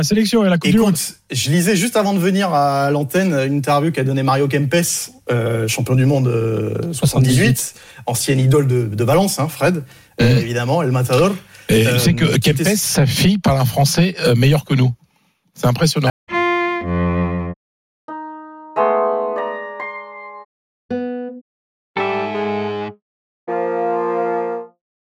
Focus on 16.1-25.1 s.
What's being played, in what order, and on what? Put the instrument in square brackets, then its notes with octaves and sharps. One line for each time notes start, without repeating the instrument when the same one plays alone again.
[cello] F4
F2
[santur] D#4
G#3 A3 B3 C6
D5 A#5
C6
[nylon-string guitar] B3
[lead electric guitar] G#2 [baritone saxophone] G3 [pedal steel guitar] A4 E5
[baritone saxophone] G#3
[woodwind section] F3 [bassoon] A#3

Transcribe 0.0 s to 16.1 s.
la sélection et la Coupe du Monde. Écoute, je lisais juste avant de venir à l'antenne une interview qu'a donné Mario Kempes, euh, champion du monde euh, 78, ancienne idole de, de Valence, hein, Fred, euh, Mhm. évidemment, El Matador. Et Euh, tu sais que Kempes, sa fille parle un français euh, meilleur que nous. C'est impressionnant.